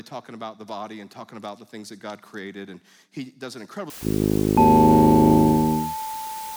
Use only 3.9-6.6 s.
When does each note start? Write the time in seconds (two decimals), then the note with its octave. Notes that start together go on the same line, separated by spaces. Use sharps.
4.03 G#1
4.57 D#2 A5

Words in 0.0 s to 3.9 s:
talking about the body and talking about the things that God created. And he does an incredible